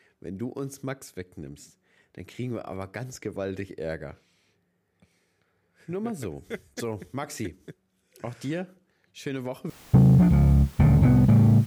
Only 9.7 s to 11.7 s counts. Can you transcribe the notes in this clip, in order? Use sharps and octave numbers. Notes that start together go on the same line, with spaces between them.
C3 F#3
D2 F3 A3 D4
C#2 F3
D#1 D2 A#2 C#3
C2 A2 E3 B3
A2 C#3 G3